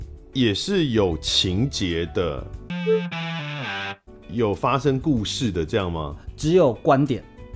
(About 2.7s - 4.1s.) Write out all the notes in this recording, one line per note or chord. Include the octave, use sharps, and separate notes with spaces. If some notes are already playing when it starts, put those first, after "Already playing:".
Already playing: F3
A4
E3
D3
G2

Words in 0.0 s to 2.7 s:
也是有情节的，